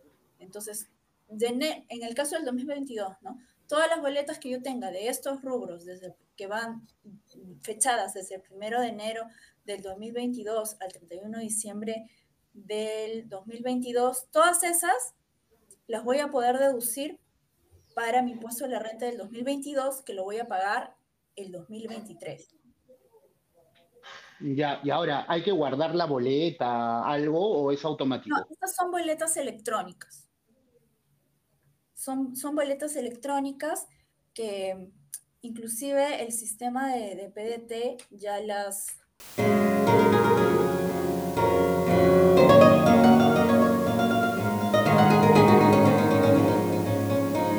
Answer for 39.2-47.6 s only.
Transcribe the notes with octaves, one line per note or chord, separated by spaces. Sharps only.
F#2 C#3 G#3
F#2 C#3 G#3 A#4
A#4
G#4
A#4
F2 C#3 F#3 G#4
F2 C#3 F#3
F2 C#3 F#3 A#4
F2 C#3 F#3
F#2 D#3 A#3 C5
C#5
D#5
F#2 D#3 A#3 F5
F#5
F5
F#2 D#3 A#3 D#5
C#5
C#5
F#2 D#3 A#3 F5
F5
F5
F5
G#2 D#3 G#3
F5
D#5
G#2 D#3 G#3 F5
F#5
G#4
A#4
G#2 D#3 G#3 G#4
F#4
D#4
C#4
G#2 D#3 G#3 C4
D#4
C#4
C#4
G#2 F3 G#3 C4
D#4
D#4
G#2 F3 G#3 C#4
C#4
F3 G#3 D#4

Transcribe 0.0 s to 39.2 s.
Entonces, en el caso del 2022, ¿no? Todas las boletas que yo tenga de estos rubros, desde que van fechadas desde el primero de enero del 2022 al 31 de diciembre del 2022, todas esas las voy a poder deducir para mi impuesto de la renta del 2022, que lo voy a pagar el 2023. Ya, y ahora, ¿hay que guardar la boleta, algo, o es automático? No, estas son boletas electrónicas son, boletas electrónicas que inclusive el sistema de, PDT ya las,